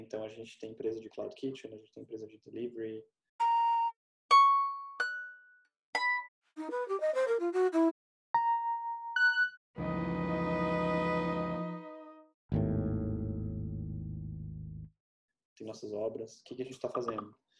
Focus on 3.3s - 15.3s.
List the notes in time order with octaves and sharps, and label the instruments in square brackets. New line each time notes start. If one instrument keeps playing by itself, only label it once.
[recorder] A#5
[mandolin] C#6
F#6
B5
[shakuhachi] D#4
B4
G4
D#5
C5
A#4
F4
F#4
E4
[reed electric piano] A#5
[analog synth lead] F#6
[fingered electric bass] C#2 F#2 E3 [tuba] F3 [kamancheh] D#4 D#5 [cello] B4
[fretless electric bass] G#1 D#2 A2